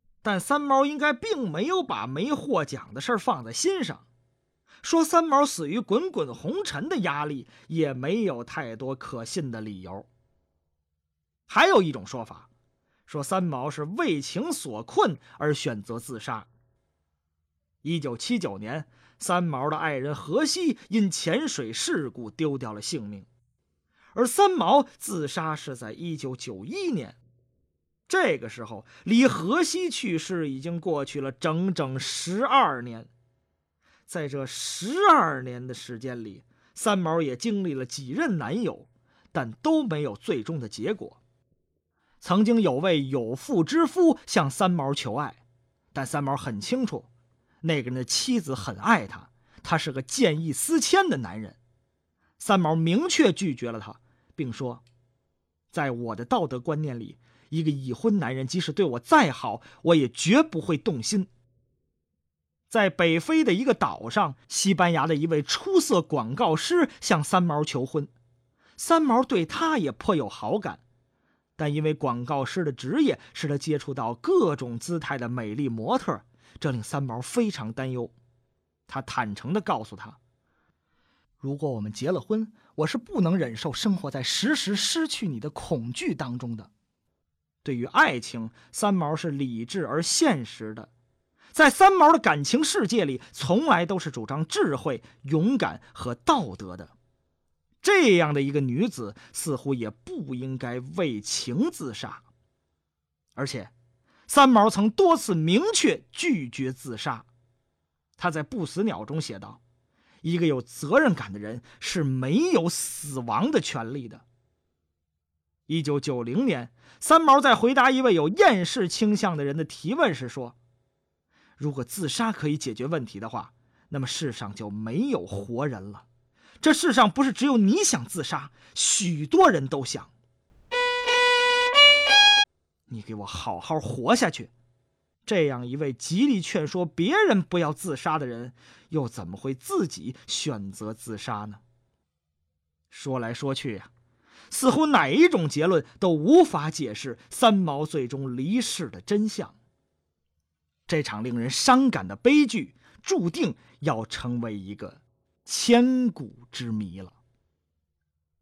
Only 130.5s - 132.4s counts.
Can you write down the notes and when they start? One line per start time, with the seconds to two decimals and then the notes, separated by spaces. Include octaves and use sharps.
130.72 B4
131.06 B4
131.74 D5
132.08 G#5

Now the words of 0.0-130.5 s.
但三毛应该并没有把没获奖的事放在心上，说三毛死于滚滚红尘的压力也没有太多可信的理由。还有一种说法，说三毛是为情所困而选择自杀。一九七九年，三毛的爱人荷西因潜水事故丢掉了性命，而三毛自杀是在一九九一年。这个时候，离河西去世已经过去了整整十二年。在这十二年的时间里，三毛也经历了几任男友，但都没有最终的结果。曾经有位有妇之夫向三毛求爱，但三毛很清楚，那个人的妻子很爱他，他是个见异思迁的男人。三毛明确拒绝了他，并说：“在我的道德观念里。”一个已婚男人，即使对我再好，我也绝不会动心。在北非的一个岛上，西班牙的一位出色广告师向三毛求婚，三毛对他也颇有好感，但因为广告师的职业使他接触到各种姿态的美丽模特，这令三毛非常担忧。他坦诚地告诉他：“如果我们结了婚，我是不能忍受生活在时时失去你的恐惧当中的。”对于爱情，三毛是理智而现实的，在三毛的感情世界里，从来都是主张智慧、勇敢和道德的。这样的一个女子，似乎也不应该为情自杀。而且，三毛曾多次明确拒绝自杀。他在《不死鸟》中写道：“一个有责任感的人是没有死亡的权利的。”一九九零年，三毛在回答一位有厌世倾向的人的提问时说：“如果自杀可以解决问题的话，那么世上就没有活人了。这世上不是只有你想自杀，许多人都想。